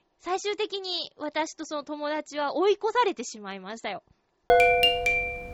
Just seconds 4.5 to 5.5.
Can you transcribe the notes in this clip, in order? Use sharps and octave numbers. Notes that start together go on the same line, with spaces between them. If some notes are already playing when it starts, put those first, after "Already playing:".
Already playing: B4 F5
D7
F7
D7